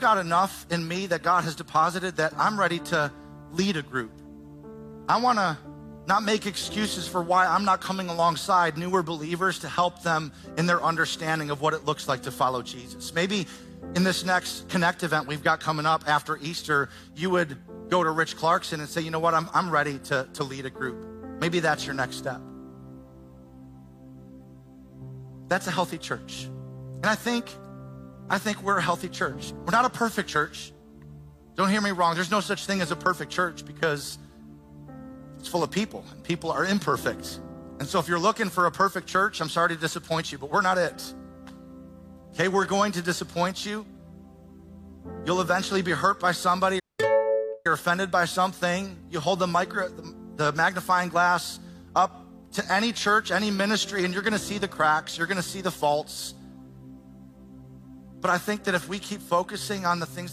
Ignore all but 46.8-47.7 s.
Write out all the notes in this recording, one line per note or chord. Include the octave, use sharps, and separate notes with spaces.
A4 C#5